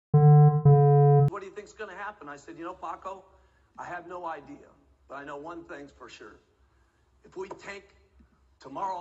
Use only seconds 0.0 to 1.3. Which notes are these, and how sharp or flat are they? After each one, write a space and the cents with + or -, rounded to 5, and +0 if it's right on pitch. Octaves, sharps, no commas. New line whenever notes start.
D3 +15
D3 -45